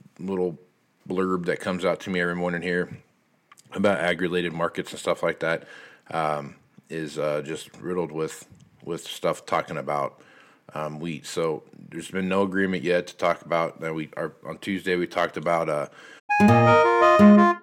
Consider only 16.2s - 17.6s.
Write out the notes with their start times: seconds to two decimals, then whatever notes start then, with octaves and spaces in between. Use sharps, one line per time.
16.30 G#5
16.40 G#3
16.48 A#2 A#3 D#5
16.66 A#4
16.84 F4
17.01 D#5
17.19 G#3 F4
17.36 F4